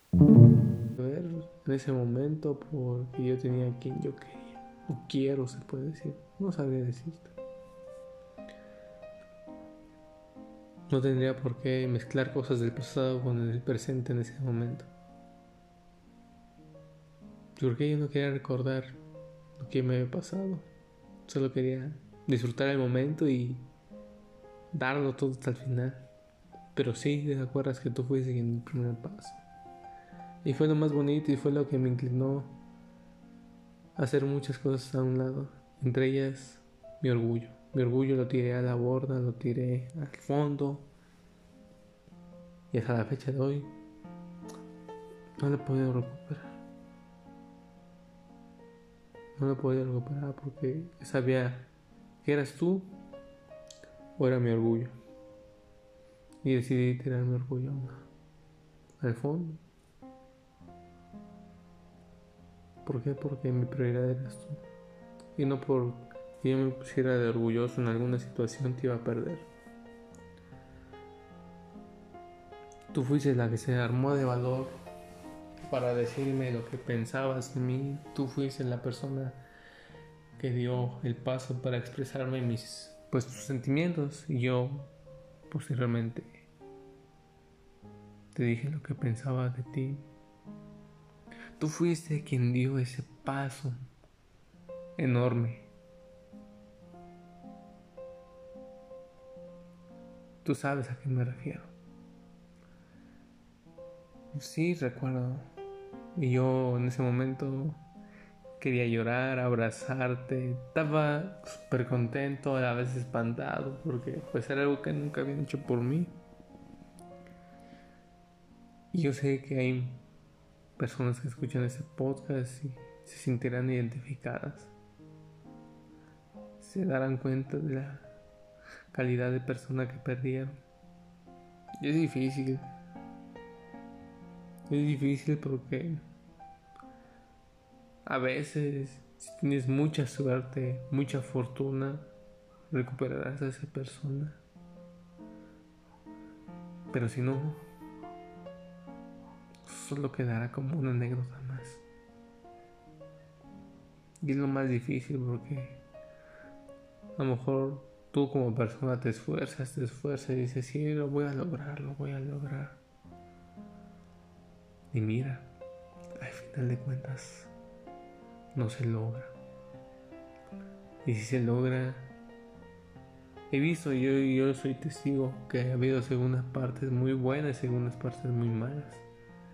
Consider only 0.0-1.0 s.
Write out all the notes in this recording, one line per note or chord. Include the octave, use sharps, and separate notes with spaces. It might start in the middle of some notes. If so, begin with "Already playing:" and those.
F2
D3
A3
A#2
G2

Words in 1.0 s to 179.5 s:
ver en ese momento porque yo tenía quien yo quería o quiero se puede decir, no sabría decirte. No tendría por qué mezclar cosas del pasado con el presente en ese momento. Porque yo no quería recordar lo que me había pasado. Solo quería disfrutar el momento y darlo todo hasta el final. Pero sí, te acuerdas que tú fuiste en el primer paso. Y fue lo más bonito y fue lo que me inclinó a hacer muchas cosas a un lado. Entre ellas, mi orgullo. Mi orgullo lo tiré a la borda, lo tiré al fondo. Y hasta la fecha de hoy no lo he podido recuperar. No lo he podido recuperar porque sabía que eras tú o era mi orgullo. Y decidí tirar mi orgullo al fondo. ¿Por qué? Porque mi prioridad eras tú. Y no por que yo me pusiera de orgulloso en alguna situación te iba a perder. Tú fuiste la que se armó de valor para decirme lo que pensabas de mí. Tú fuiste la persona que dio el paso para expresarme mis pues tus sentimientos y yo posteriormente te dije lo que pensaba de ti. Tú fuiste quien dio ese paso enorme. Tú sabes a qué me refiero. Sí, recuerdo. Y yo en ese momento quería llorar, abrazarte, estaba súper contento, a la vez espantado, porque pues era algo que nunca habían hecho por mí. Y yo sé que hay personas que escuchan este podcast y se sentirán identificadas. Se darán cuenta de la calidad de persona que perdieron. Y es difícil. Es difícil porque a veces, si tienes mucha suerte, mucha fortuna, recuperarás a esa persona. Pero si no, solo quedará como una anécdota más. Y es lo más difícil porque a lo mejor tú como persona te esfuerzas, te esfuerzas y dices, sí, lo voy a lograr, lo voy a lograr. Y mira, al final de cuentas, no se logra. Y si se logra, he visto, yo, yo soy testigo que ha habido segundas partes muy buenas y segundas partes muy malas.